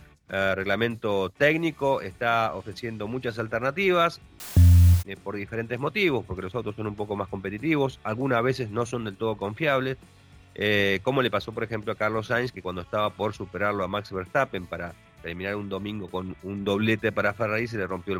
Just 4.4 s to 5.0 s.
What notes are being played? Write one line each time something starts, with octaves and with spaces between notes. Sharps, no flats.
F2